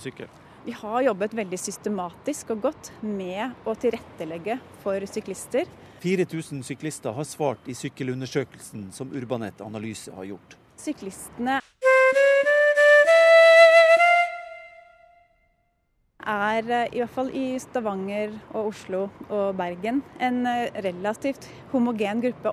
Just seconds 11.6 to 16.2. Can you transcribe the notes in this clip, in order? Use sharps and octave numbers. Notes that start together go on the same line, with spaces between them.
C5
C#5
D5
D5
E5
F5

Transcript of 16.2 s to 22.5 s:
er, i hvert fall i Stavanger og Oslo og Bergen, en relativt homogen gruppe